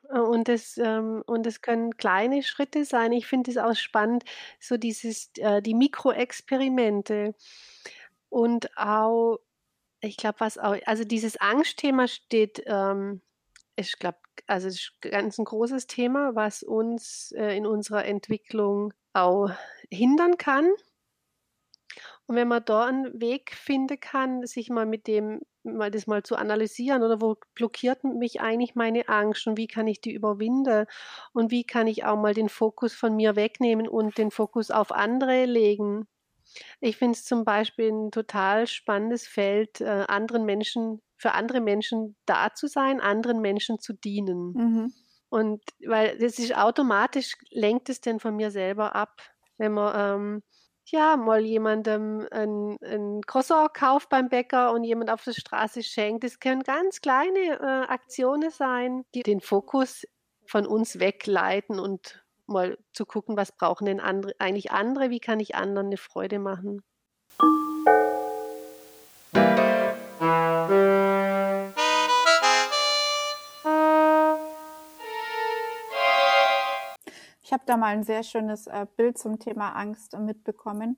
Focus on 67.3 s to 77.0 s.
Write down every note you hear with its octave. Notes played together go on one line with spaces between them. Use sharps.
D#4 D6
A4 C5 C#5 E5 F#5 G#5
E3 G3 A#3 B4 E5
A3 C5 D#5
E3
G3
D#4 B4
B4
E4 E5 F6
C4 G#4
D5
D#4
A4 A#4
C#5 E5 F5 G5 C6 D#6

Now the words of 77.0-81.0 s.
Ich habe da mal ein sehr schönes äh, Bild zum Thema Angst mitbekommen.